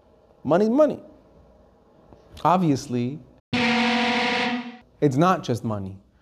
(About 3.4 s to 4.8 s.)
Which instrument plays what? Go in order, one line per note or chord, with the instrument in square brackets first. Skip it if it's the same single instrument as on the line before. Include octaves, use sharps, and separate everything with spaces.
[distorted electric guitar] A#3 B3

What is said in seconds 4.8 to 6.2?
it's not just money.